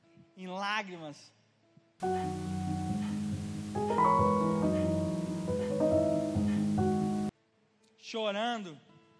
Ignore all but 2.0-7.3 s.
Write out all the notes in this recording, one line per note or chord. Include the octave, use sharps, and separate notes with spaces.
F#2 F#4 F#5
D#3
F#2
D#3
G#2
D#3
G#2
D#3
G#2 G#4 G#5
A#4 A#5
E3 B5
C#5 C#6
G#2 B4 B5
E3
F#2 D#4 D#5
E3
F#2
E3
G#2 B4
B4
D#3 C#5
D#4 D#5
G#2 E4 E5
D#3
G#2
D#3
G#2 F#4 F#5
D#3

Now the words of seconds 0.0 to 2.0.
em lágrimas,